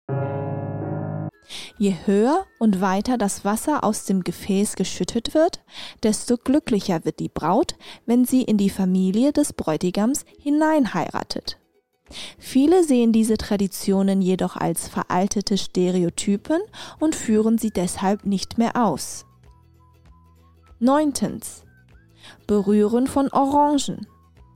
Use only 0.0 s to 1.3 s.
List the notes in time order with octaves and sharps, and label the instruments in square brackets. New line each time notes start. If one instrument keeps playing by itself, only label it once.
[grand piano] G#1 [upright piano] C#3
[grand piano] G#1
[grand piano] G#1 [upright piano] D#3